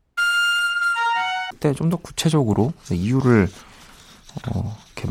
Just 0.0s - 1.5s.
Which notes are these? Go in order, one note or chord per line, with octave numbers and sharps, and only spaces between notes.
F6
F6
A#5
F#5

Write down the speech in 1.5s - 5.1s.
때좀더 구체적으로 이유를 어, 이렇게